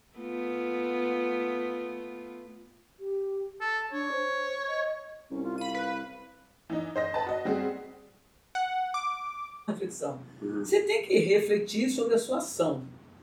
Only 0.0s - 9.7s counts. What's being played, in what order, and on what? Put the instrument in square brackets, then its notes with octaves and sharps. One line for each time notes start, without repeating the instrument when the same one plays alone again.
[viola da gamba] A3 B3 F4
[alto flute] G4
[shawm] A4 [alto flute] A5
[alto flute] D4 [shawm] C#5
[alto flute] C5
D#5
[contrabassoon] C2 [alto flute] C#4
[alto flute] F4
[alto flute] F5 [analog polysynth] B5 D#7
[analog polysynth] B4
[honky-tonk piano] E3 D#4
C5 D#5 A#6
B4 A5
F#4 D#5
G3 C4 F#4 G#4
[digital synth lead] F#5
D6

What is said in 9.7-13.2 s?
reflexão. Uhum. Você tem que refletir sobre a sua ação.